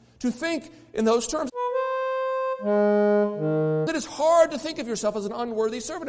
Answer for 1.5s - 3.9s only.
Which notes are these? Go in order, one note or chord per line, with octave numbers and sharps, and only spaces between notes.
B4
C5
G#3
D#3